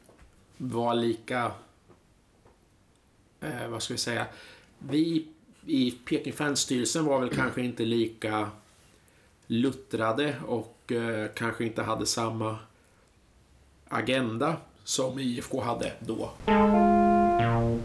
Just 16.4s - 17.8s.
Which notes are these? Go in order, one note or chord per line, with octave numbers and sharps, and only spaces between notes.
G#3 A4
F4
A#2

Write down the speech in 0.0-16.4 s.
var lika... Eh, vad ska vi säga? Vi i Peking Fans-styrelsen var väl kanske inte lika luttrade och eh, kanske inte hade samma agenda som IFK hade då.